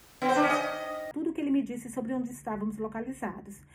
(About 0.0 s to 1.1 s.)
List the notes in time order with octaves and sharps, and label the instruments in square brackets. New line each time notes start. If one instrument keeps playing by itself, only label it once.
[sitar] B3
C5
D4
C#4
D#5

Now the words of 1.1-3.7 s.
tudo o que ele me disse sobre onde estávamos localizados,